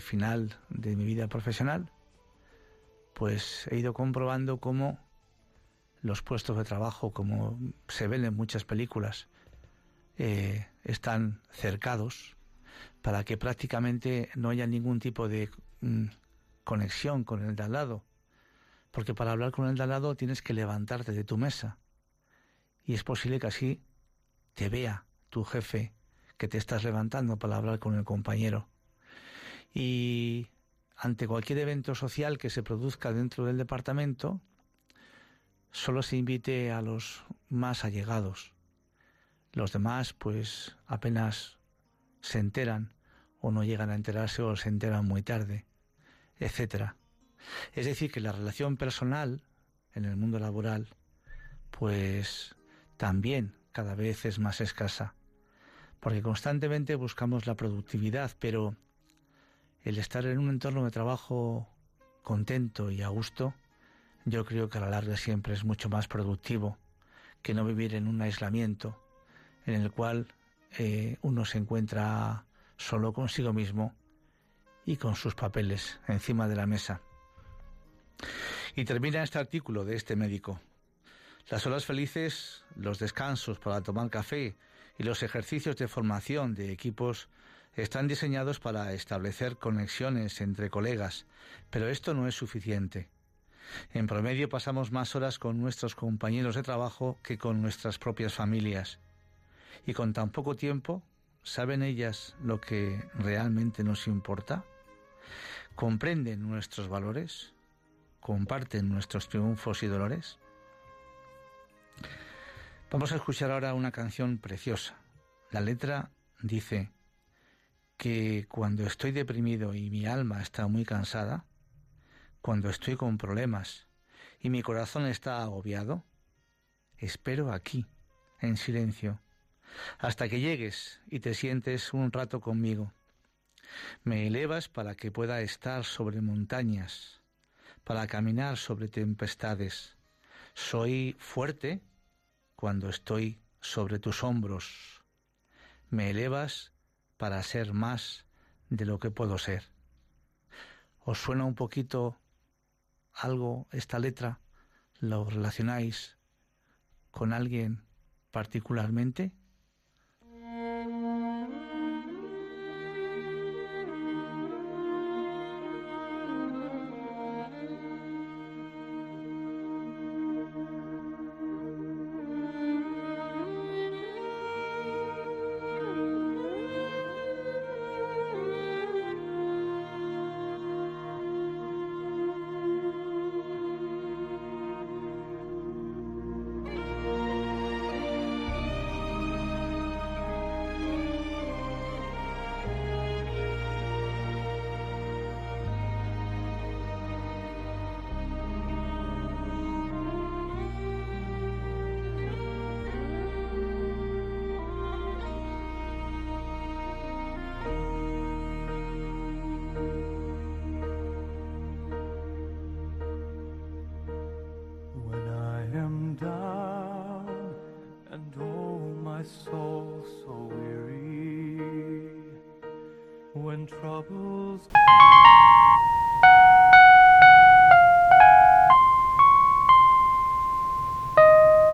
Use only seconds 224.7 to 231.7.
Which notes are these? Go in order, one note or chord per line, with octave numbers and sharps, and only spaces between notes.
G#5
C6
C#6
C6
A#5
F#5
F#5
F#5
F5
F#5
G#5
C6
C#6
C6
D#5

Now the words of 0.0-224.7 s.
final de mi vida profesional, pues he ido comprobando cómo los puestos de trabajo, como se ven en muchas películas, eh, están cercados para que prácticamente no haya ningún tipo de mm, conexión con el de al lado, porque para hablar con el de al lado tienes que levantarte de tu mesa. Y es posible que así te vea tu jefe que te estás levantando para hablar con el compañero. Y ante cualquier evento social que se produzca dentro del departamento, solo se invite a los más allegados. Los demás, pues, apenas se enteran o no llegan a enterarse o se enteran muy tarde, etcétera. Es decir, que la relación personal en el mundo laboral, pues también cada vez es más escasa, porque constantemente buscamos la productividad, pero el estar en un entorno de trabajo contento y a gusto, yo creo que a la larga siempre es mucho más productivo que no vivir en un aislamiento en el cual eh, uno se encuentra solo consigo mismo y con sus papeles encima de la mesa. Y termina este artículo de este médico. Las horas felices, los descansos para tomar café y los ejercicios de formación de equipos están diseñados para establecer conexiones entre colegas, pero esto no es suficiente. En promedio pasamos más horas con nuestros compañeros de trabajo que con nuestras propias familias. Y con tan poco tiempo, ¿saben ellas lo que realmente nos importa? ¿Comprenden nuestros valores? ¿Comparten nuestros triunfos y dolores? Vamos a escuchar ahora una canción preciosa. La letra dice que cuando estoy deprimido y mi alma está muy cansada, cuando estoy con problemas y mi corazón está agobiado, espero aquí, en silencio, hasta que llegues y te sientes un rato conmigo. Me elevas para que pueda estar sobre montañas, para caminar sobre tempestades. Soy fuerte cuando estoy sobre tus hombros. Me elevas para ser más de lo que puedo ser. ¿Os suena un poquito algo esta letra? ¿Lo relacionáis con alguien particularmente? troubles